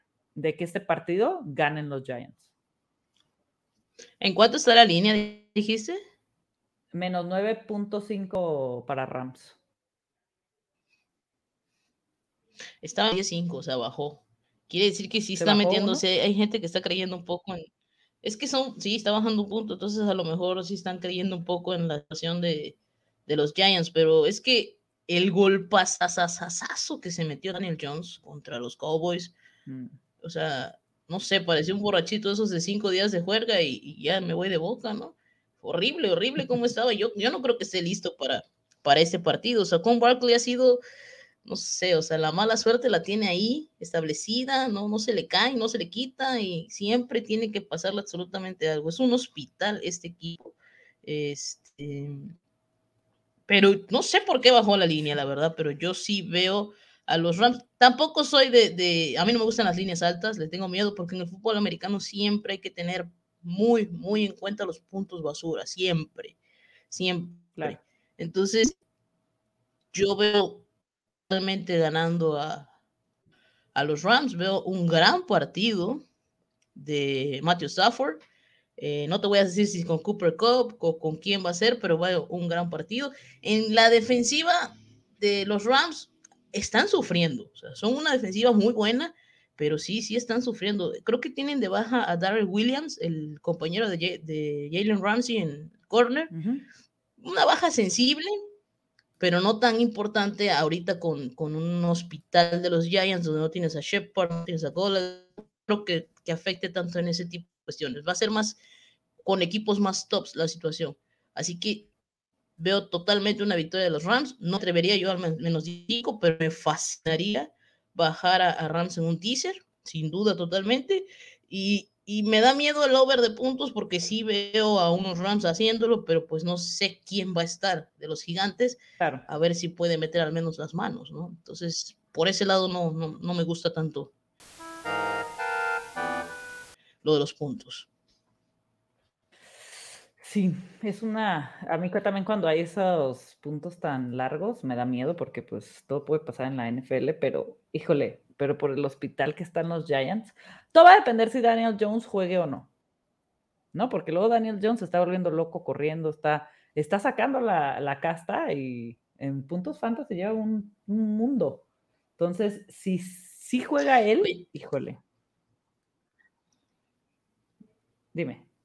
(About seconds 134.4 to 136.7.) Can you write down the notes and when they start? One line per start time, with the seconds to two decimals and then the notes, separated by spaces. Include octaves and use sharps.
134.59 E4
134.85 G#2 E3 D#4 A#4 F5 A#5
135.38 A#4 B4 F5 G5 A5
135.96 F2 E3 B3 B4 D5 G5
136.29 B4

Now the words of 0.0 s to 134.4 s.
de que este partido ganen los Giants. ¿En cuánto está la línea, dijiste? Menos 9.5 para Rams. Estaba en 10.5, o sea, bajó. Quiere decir que sí está metiéndose. Hay gente que está creyendo un poco en. Es que son, sí, está bajando un punto, entonces a lo mejor sí están creyendo un poco en la situación de, de los Giants, pero es que el golpazazazazo que se metió Daniel Jones contra los Cowboys, mm. o sea, no sé, parecía un borrachito esos de cinco días de juerga y, ya me voy de boca, ¿no? Horrible, horrible cómo estaba. Yo, yo no creo que esté listo para, para este partido. O sea, con Barkley ha sido no sé, o sea, la mala suerte la tiene ahí establecida, no, no se le cae, no se le quita y siempre tiene que pasarle absolutamente algo. Es un hospital este equipo. Este, pero no sé por qué bajó la línea, la verdad, pero yo sí veo a los Rams. Tampoco soy de, de, a mí no me gustan las líneas altas, le tengo miedo porque en el fútbol americano siempre hay que tener muy, muy en cuenta los puntos basura, siempre, siempre. Entonces, yo veo ganando a, a los Rams. Veo un gran partido de Matthew Stafford. Eh, no te voy a decir si con Cooper Cup o con quién va a ser, pero veo un gran partido. En la defensiva de los Rams están sufriendo. O sea, son una defensiva muy buena, pero sí, sí están sufriendo. Creo que tienen de baja a Darrell Williams, el compañero de, de Jalen Ramsey en corner. Una baja sensible, pero no tan importante ahorita con, con, un hospital de los Giants donde no tienes a Shepard, no tienes a Gola, creo que, que afecte tanto en ese tipo de cuestiones. Va a ser más con equipos más tops la situación. Así que veo totalmente una victoria de los Rams. No atrevería yo al menos 5, pero me fascinaría bajar a, a, Rams en un teaser, sin duda totalmente. Y, y me da miedo el over de puntos porque sí veo a unos Rams haciéndolo, pero pues no sé quién va a estar de los gigantes. Claro. A ver si puede meter al menos las manos, ¿no? Entonces, por ese lado no, no, me gusta tanto